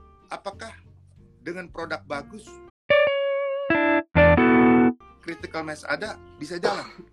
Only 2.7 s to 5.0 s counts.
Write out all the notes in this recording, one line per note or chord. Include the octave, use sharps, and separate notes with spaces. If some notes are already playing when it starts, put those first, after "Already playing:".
C#5 D5
C#5
D4 E4
E2 D4 D5
B3 E4 F#4 A4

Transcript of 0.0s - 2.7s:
apakah dengan produk bagus